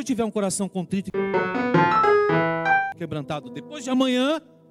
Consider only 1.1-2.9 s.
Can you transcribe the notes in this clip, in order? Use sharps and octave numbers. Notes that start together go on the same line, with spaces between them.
G3
F#3
B3
F3
E6
G#4
E3
G5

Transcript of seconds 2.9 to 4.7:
e quebrantado depois de amanhã,